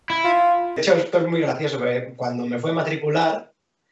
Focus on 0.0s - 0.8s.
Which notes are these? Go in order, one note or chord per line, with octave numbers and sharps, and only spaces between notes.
E4
F4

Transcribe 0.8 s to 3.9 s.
hecho esto es muy gracioso, porque cuando me fue a matricular,